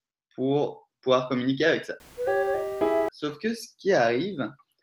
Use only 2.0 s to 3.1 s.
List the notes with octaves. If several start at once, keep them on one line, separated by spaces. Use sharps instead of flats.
B4
G4 C#5
C#5
G4 D#5
E4 G#4 E5